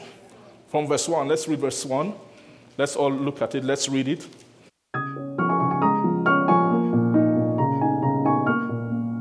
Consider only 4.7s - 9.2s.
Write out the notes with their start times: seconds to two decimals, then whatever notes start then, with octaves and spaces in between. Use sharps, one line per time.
4.94 C#3 D#6 G#6
5.16 C#4
5.38 F3 C#6 F6
5.49 G#5 C#6
5.60 C#3 G#5 C#6
5.71 G#5 C#6
5.82 G#3 A#5 D#6
6.04 F3
6.26 C#4 C#6 F6
6.48 F3 G#5 C#6
6.71 A#3
6.93 A#2
7.14 D#4
7.36 A#2
7.58 C#3 A#5
7.81 D#4 G#5
8.02 C#3 A#5
8.25 D#4 G#5 C#6
8.46 A#3 C#6 F6
8.69 A#2
8.91 A#3